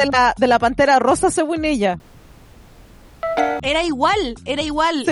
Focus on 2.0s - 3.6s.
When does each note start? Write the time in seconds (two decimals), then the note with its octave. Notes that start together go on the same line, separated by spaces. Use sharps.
3.23 E5
3.37 D4 A#4 F5 F#5 B6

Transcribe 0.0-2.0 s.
de la, de la pantera rosa según ella.